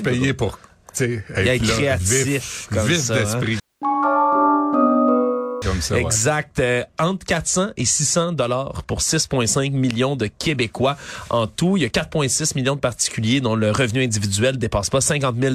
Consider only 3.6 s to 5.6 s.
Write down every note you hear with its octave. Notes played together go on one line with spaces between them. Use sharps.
D4 G#5 C#6
C#5 E5 A5 C#6 D6 F6
D4 G4
B3 C#4 D4 C#5 D#5 D#6
B4 C#6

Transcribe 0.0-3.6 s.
Je payais pour il est créatif vif, d'esprit hein.